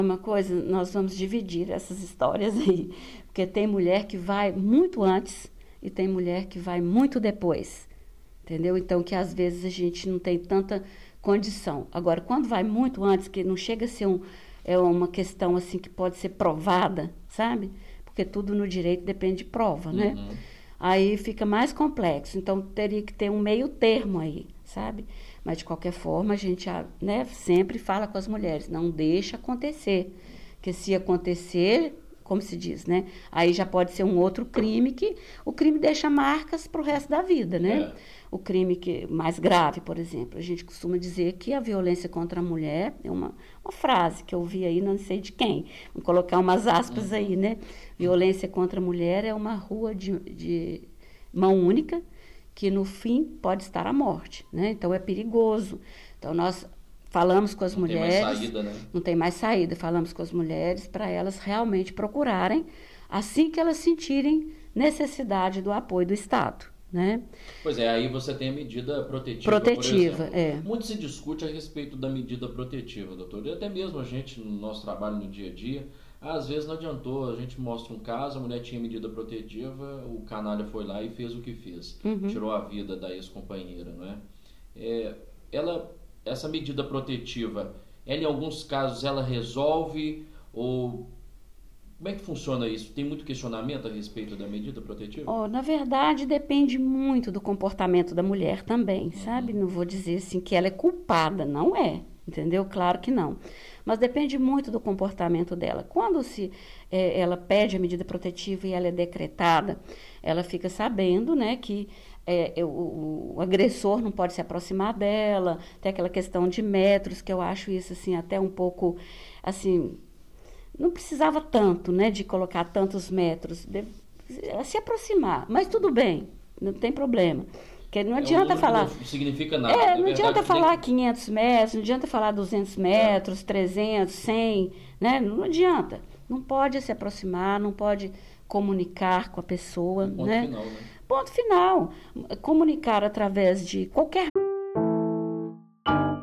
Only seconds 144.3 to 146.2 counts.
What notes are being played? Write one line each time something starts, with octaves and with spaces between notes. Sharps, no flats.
G4
E3 A3
G1 D#4 G#5 D6 F6 F#7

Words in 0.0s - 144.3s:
uma coisa, nós vamos dividir essas histórias aí, porque tem mulher que vai muito antes e tem mulher que vai muito depois. Entendeu? Então que às vezes a gente não tem tanta condição. Agora, quando vai muito antes, que não chega a ser um, é uma questão assim que pode ser provada, sabe? Porque tudo no direito depende de prova, né? Uhum. Aí fica mais complexo. Então teria que ter um meio termo aí, sabe? Mas, de qualquer forma, a gente né, sempre fala com as mulheres, não deixa acontecer. Porque se acontecer, como se diz, né? Aí já pode ser um outro crime que o crime deixa marcas para o resto da vida, né? É. O crime que mais grave, por exemplo, a gente costuma dizer que a violência contra a mulher é uma, uma frase que eu vi aí, não sei de quem. Vou colocar umas aspas uhum. aí, né? Violência contra a mulher é uma rua de, de mão única que no fim pode estar a morte, né? Então é perigoso. Então nós falamos com as não mulheres, tem mais saída, né? não tem mais saída. Falamos com as mulheres para elas realmente procurarem assim que elas sentirem necessidade do apoio do Estado. Né? Pois é, aí você tem a medida protetiva. Protetiva, é. Muito se discute a respeito da medida protetiva, doutor. E até mesmo a gente, no nosso trabalho no dia a dia, às vezes não adiantou, a gente mostra um caso, a mulher tinha medida protetiva, o canalha foi lá e fez o que fez. Uhum. Tirou a vida da ex-companheira, não é? é? Ela, essa medida protetiva, ela em alguns casos ela resolve ou como é que funciona isso? Tem muito questionamento a respeito da medida protetiva? Oh, na verdade, depende muito do comportamento da mulher também, uhum. sabe? Não vou dizer assim que ela é culpada, não é, entendeu? Claro que não. Mas depende muito do comportamento dela. Quando se é, ela pede a medida protetiva e ela é decretada, ela fica sabendo, né, que é, o, o, agressor não pode se aproximar dela, tem aquela questão de metros, que eu acho isso assim até um pouco assim, não precisava tanto, né, de colocar tantos metros, de, se aproximar, mas tudo bem, não tem problema Porque não adianta é falar. Não significa nada. É, não adianta falar que- 500 metros, não adianta falar 200 metros, 300, 100, né? Não adianta. Não pode se aproximar, não pode comunicar com a pessoa, Ponto né? final, né? Ponto final. Comunicar através de qualquer